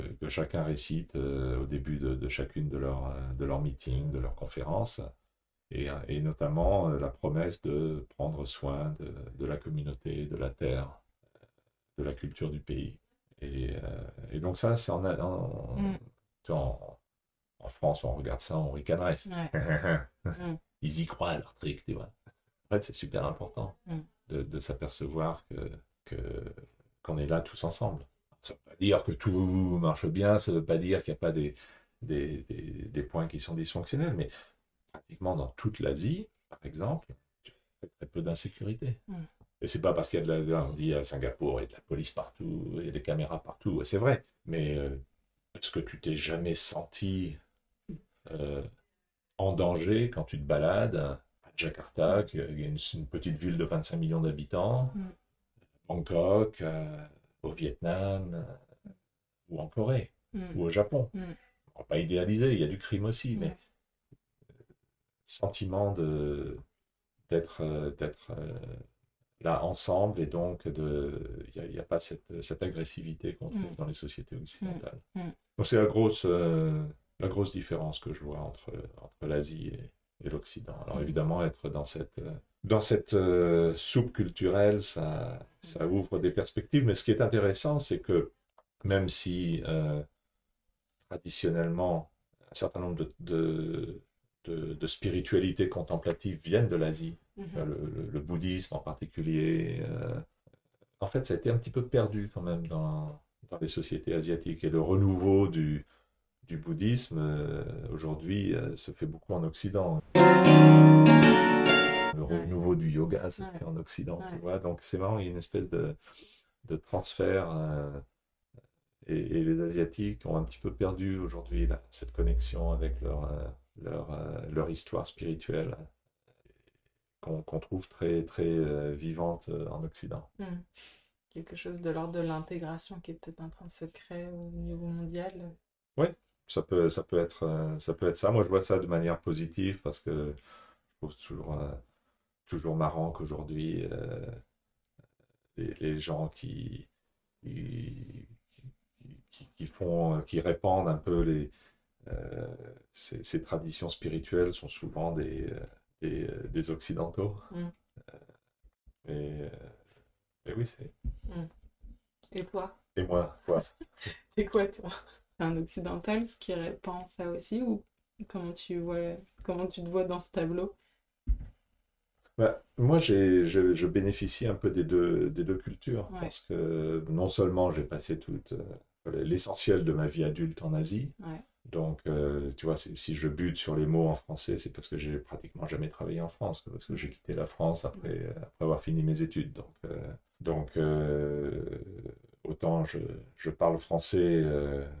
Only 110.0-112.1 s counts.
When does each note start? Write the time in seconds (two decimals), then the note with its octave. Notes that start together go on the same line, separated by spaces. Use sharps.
110.15 F#3 C4 F4
110.45 D#3 C#4 D5
111.06 A#3 C#4 A#4
111.22 D4 F#4 A4 D5
111.66 A#4 C#5 F5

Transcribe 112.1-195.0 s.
Le renouveau du yoga se fait en Occident, tu vois. Donc, c'est marrant, il y a une espèce de, de transfert. Et, les Asiatiques ont un petit peu perdu aujourd'hui cette connexion avec leur, leur, leur histoire spirituelle qu'on trouve très, très euh, vivante euh, en Occident. Hmm. Quelque chose de l'ordre de l'intégration qui est peut-être en train de se créer au niveau mondial. Oui, ça peut, ça, peut être, euh, ça peut être ça. Moi, je vois ça de manière positive parce que je trouve toujours, toujours marrant qu'aujourd'hui, les, gens qui, qui, qui, font, qui répandent un peu les, ces, ces, traditions spirituelles sont souvent des euh, des, Occidentaux. Mm. Euh, et, oui, c'est. Mm. Et toi? Et moi, quoi? T'es quoi, toi? Un occidental qui répand ça aussi Ou comment tu, vois, comment tu te vois dans ce tableau? Bah, moi, je, je, bénéficie un peu des deux, des deux cultures parce que non seulement j'ai passé toute euh, l'essentiel de ma vie adulte en Asie, ouais. Donc, euh, tu vois, si je bute sur les mots en français, c'est parce que j'ai pratiquement jamais travaillé en France, parce que j'ai quitté la France après, après, avoir fini mes études. Donc, euh, donc euh, autant je, je, parle français